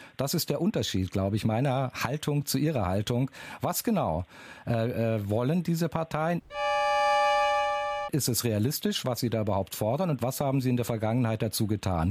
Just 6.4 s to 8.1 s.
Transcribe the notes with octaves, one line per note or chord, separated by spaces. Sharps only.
D5 G#5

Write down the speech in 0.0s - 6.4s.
Das ist der Unterschied, glaube ich, meiner Haltung zu Ihrer Haltung. Was genau äh, äh, wollen diese Parteien?